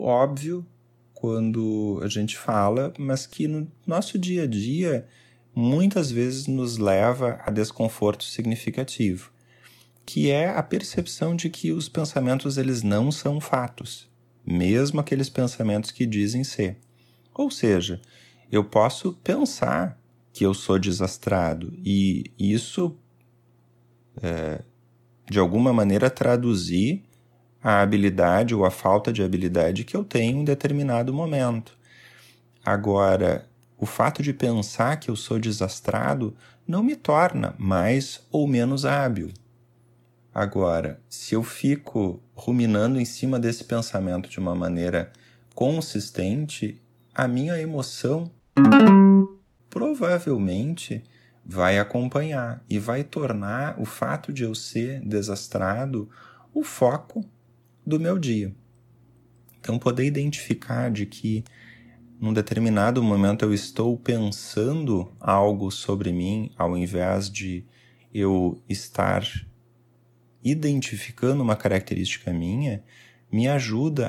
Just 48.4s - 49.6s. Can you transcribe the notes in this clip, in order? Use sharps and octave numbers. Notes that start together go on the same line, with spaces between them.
C#3
A2
C#4
A3
G3